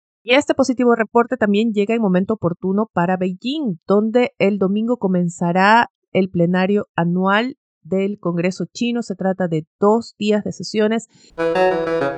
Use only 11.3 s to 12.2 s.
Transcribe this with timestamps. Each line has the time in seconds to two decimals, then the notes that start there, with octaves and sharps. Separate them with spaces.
11.39 E3
11.55 F#3
11.71 E3
11.86 E3
12.01 C#3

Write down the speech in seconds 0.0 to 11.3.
Y este positivo reporte también llega en momento oportuno para Beijing, donde el domingo comenzará el plenario anual del Congreso chino. Se trata de dos días de sesiones